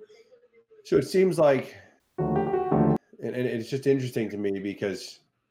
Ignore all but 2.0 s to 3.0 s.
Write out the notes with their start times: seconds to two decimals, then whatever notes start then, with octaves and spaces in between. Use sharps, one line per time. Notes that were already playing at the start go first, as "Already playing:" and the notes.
2.18 D#2 D3 F3 A3 F#4
2.36 G4
2.47 G4
2.53 F#4
2.71 D#2 D3 F3 A3 G4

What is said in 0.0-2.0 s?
so it seems like,